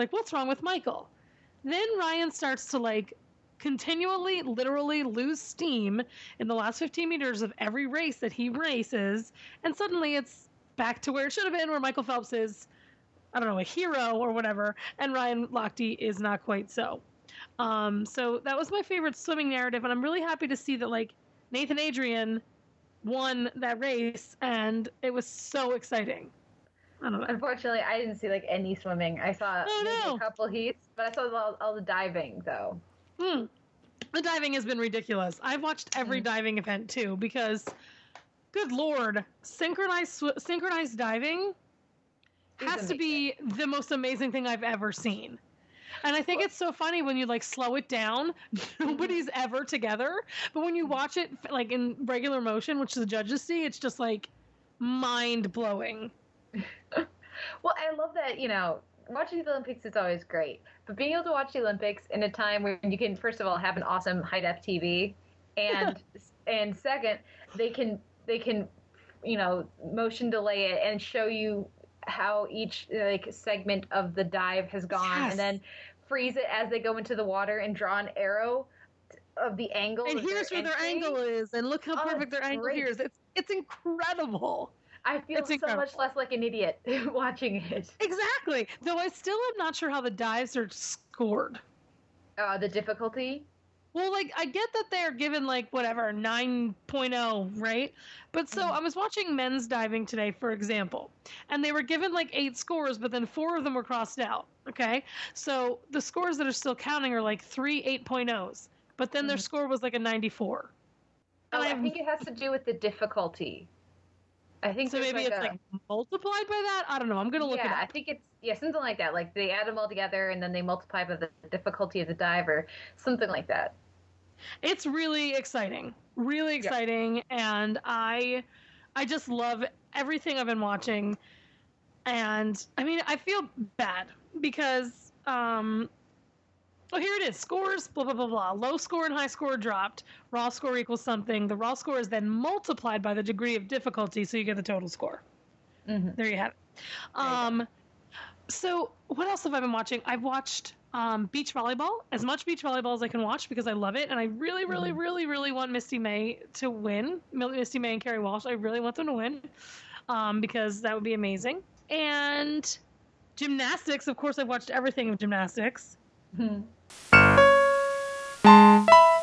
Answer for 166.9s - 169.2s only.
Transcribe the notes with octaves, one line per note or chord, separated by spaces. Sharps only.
G1 F6 C#7 E7
C#5
G#3 A5 C6
E5 B5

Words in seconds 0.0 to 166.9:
like, what's wrong with Michael? Then Ryan starts to like continually, literally lose steam in the last 15 meters of every race that he races, and suddenly it's back to where it should have been, where Michael Phelps is, I don't know, a hero or whatever, and Ryan Lochte is not quite so. Um, so that was my favorite swimming narrative, and I'm really happy to see that like Nathan Adrian won that race, and it was so exciting. I don't know. Unfortunately, I didn't see like any swimming. I saw Oh, no. a couple heats, but I saw all, all the diving though. Hmm. The diving has been ridiculous. I've watched every mm. diving event too because, good lord, synchronized sw- synchronized diving Is has to be the most amazing thing I've ever seen. And I think it's so funny when you like slow it down. Mm-hmm. Nobody's ever together, but when you mm-hmm. watch it like in regular motion, which the judges see, it's just like mind blowing. Well, I love that, you know, watching the Olympics is always great, but being able to watch the Olympics in a time when you can, first of all, have an awesome high def TV, and and second, they can they can, you know, motion delay it and show you how each like segment of the dive has gone, Yes. and then freeze it as they go into the water and draw an arrow of the angle. and here's where their angle is, and look how Oh, perfect their angle great. here is. It's it's incredible. I feel so much less like an idiot watching it. Exactly. Though I still am not sure how the dives are scored. Uh, the difficulty. Well, like I get that they're given like whatever 9.0, right? But so I was watching men's diving today, for example, and they were given like eight scores, but then four of them were crossed out. Okay, so the scores that are still counting are like three 8.0s, but then their score was like a 94. Oh, I think it has to do with the difficulty. I think So maybe it's a- like multiplied by that. I don't know. I'm gonna look yeah, it Yeah, I think it's yeah something like that. Like they add them all together and then they multiply by the difficulty of the diver, something like that. it's really exciting really exciting and i i just love everything i've been watching and i mean i feel bad because um oh here it is. Scores blah blah blah blah. Low score and high score dropped. Raw score equals something. The raw score is then multiplied by the degree of difficulty so you get the total score. Mhm. there you have it. Um so what else have i been watching? I've watched um, beach volleyball as much beach volleyball as i can watch because i love it and i really really really really want misty may to win. Misty may and Kerri Walsh i really want them to win um, because that would be amazing. And gymnastics of course i've watched everything of gymnastics Mhm.